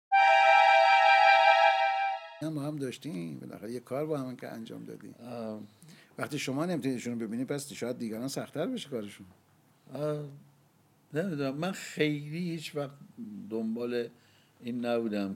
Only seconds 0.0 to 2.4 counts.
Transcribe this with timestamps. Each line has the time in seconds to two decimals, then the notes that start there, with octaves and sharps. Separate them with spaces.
0.11 E5 G5 G#5 A#5